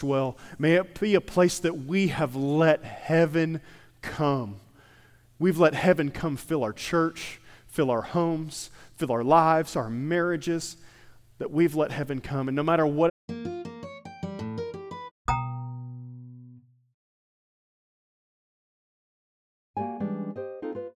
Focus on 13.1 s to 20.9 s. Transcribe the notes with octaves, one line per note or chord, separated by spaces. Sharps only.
A#3
F4
A#3
C#5
G5
G3
A2
A#4
G4
B4
B2 G5 A#5 D#6
A#3 F#4 G4 D5 G#5
E3 G3 G#3 C#4 D4
G4 C5 D#5
C4 D#4 F4 A4
F4 B4